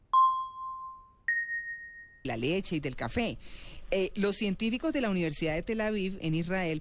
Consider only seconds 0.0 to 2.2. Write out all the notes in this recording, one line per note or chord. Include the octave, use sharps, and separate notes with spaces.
C6
A#6